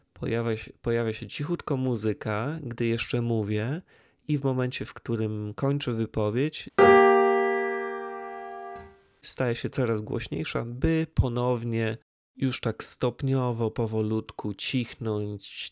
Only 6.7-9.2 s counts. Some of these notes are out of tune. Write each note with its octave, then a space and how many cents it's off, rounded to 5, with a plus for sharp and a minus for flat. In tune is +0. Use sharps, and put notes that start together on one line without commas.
A#3 +0 G4 +0